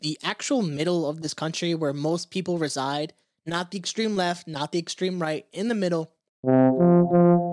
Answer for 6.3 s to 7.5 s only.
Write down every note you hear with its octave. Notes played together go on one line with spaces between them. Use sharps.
C3
F3
F3